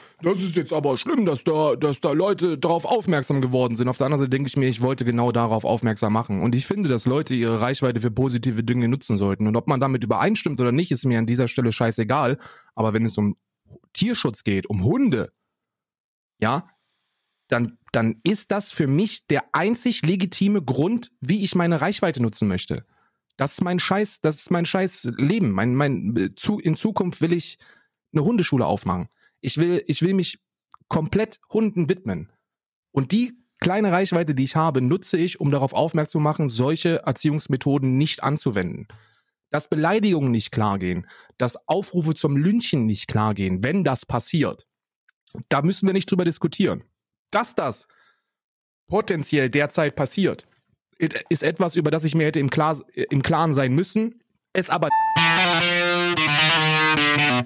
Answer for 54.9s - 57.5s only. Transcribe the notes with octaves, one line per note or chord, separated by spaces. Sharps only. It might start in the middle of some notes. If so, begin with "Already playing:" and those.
Already playing: A5
E3
F#3
F3
E3
F3
D#3
D3
D#3
E3
D#3
D3
D3
B2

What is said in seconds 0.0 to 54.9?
das ist jetzt aber schlimm, dass da, dass da Leute darauf aufmerksam geworden sind. Auf der anderen Seite denke ich mir, ich wollte genau darauf aufmerksam machen. Und ich finde, dass Leute ihre Reichweite für positive Dinge nutzen sollten. Und ob man damit übereinstimmt oder nicht, ist mir an dieser Stelle scheißegal. Aber wenn es um Tierschutz geht, um Hunde, ja, dann dann ist das für mich der einzig legitime Grund, wie ich meine Reichweite nutzen möchte. Das ist mein Scheiß, das ist mein Scheiß Leben. Mein, mein, zu, in Zukunft will ich eine Hundeschule aufmachen. Ich will, ich will mich komplett Hunden widmen. Und die kleine Reichweite, die ich habe, nutze ich, um darauf aufmerksam zu machen, solche Erziehungsmethoden nicht anzuwenden. Dass Beleidigungen nicht klar gehen, dass Aufrufe zum Lynchen nicht klar gehen, wenn das passiert. Da müssen wir nicht drüber diskutieren. Dass das potenziell derzeit passiert, ist etwas, über das ich mir hätte im, Klar, im Klaren sein müssen, es aber